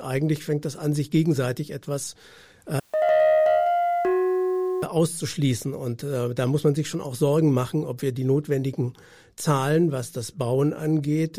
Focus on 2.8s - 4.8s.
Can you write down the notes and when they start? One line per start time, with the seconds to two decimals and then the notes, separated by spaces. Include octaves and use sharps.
2.94 D#5
3.02 F5
3.09 D#5
3.20 D#5
3.46 F5
3.66 F5
4.05 F#4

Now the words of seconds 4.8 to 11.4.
auszuschließen. Und äh, da muss man sich schon auch Sorgen machen, ob wir die notwendigen Zahlen, was das Bauen angeht,